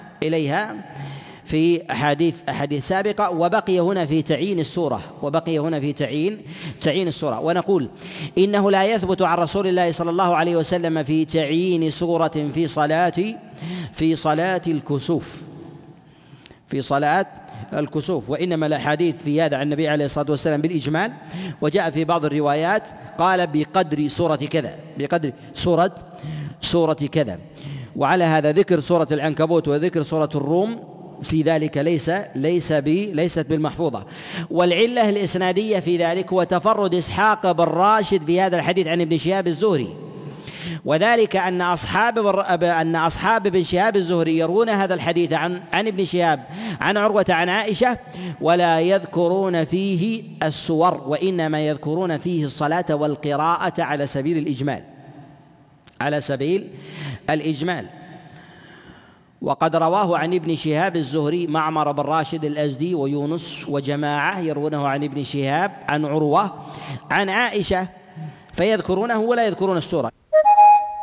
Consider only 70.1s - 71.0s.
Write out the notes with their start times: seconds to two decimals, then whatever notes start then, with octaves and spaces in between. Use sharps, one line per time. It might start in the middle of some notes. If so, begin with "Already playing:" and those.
70.33 D#5
70.45 G#5
70.56 G#5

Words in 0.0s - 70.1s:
إليها في أحاديث أحاديث سابقة وبقي هنا في تعيين السورة وبقي هنا في تعيين تعيين السورة. ونقول إنه لا يثبت عن رسول الله صلى الله عليه وسلم في تعيين سورة في صلاة في صلاة الكسوف في صلاة الكسوف وإنما الأحاديث في هذا عن النبي عليه الصلاة والسلام بالإجمال. وجاء في بعض الروايات قال بقدر سورة كذا بقدر سورة سورة كذا. وعلى هذا ذكر سورة العنكبوت وذكر سورة الروم في ذلك ليس ليس بي ليست بالمحفوظة. والعلة الإسنادية في ذلك هو تفرد إسحاق بن راشد في هذا الحديث عن ابن شهاب الزهري. وذلك أن أصحاب أن أصحاب ابن شهاب الزهري يروون هذا الحديث عن عن ابن شهاب عن عروة عن عائشة ولا يذكرون فيه السور وإنما يذكرون فيه الصلاة والقراءة على سبيل الإجمال. على سبيل الإجمال. وقد رواه عن ابن شهاب الزهري معمر بن راشد الأزدي ويونس وجماعة يروونه عن ابن شهاب عن عروة عن عائشة فيذكرونه ولا يذكرون السورة.